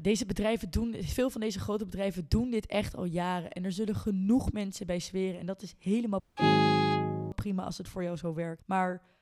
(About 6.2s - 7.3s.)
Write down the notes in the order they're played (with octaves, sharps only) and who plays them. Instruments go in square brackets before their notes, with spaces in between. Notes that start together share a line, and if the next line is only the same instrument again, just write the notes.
[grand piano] G#2 D#3 F#3 C4 [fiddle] G#4